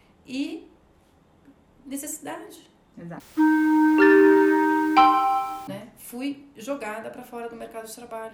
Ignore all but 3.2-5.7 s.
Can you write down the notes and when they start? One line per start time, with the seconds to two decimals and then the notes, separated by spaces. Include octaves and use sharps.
3.37 D#4
3.98 G4 F6 A6
4.97 G5 C6 E6